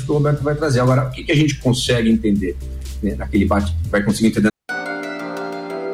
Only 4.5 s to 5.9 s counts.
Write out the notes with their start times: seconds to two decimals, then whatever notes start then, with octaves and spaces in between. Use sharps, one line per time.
4.69 F3 A#3 D4 G4 F#5
4.86 F5
5.03 E5
5.19 F3 A#3 D4 G4 F5
5.37 F5
5.52 F5
5.69 G3 B3 E4 F5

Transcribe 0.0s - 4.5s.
que o Roberto vai trazer. Agora, o que, que a gente consegue entender né, naquele bate, vai conseguir entender